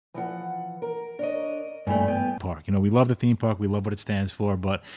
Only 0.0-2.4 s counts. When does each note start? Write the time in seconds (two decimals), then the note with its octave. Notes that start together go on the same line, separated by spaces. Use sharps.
0.14 E3 F3 F#5
0.82 A#4
1.19 D4 A#4 C#5 D#5
1.87 G2 A#2 E3 G3 A3
2.08 B3 G5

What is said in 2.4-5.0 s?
park. You know, we love the theme park, we love what it stands for, but